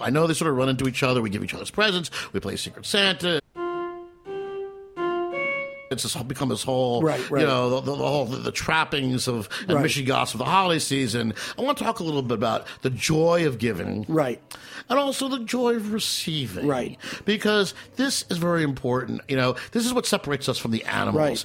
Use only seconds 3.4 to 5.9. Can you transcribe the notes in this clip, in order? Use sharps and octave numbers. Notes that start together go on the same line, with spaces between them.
F4
G4
F4
C#5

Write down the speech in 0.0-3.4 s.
I know they sort of run into each other. We give each other's presents. We play Secret Santa.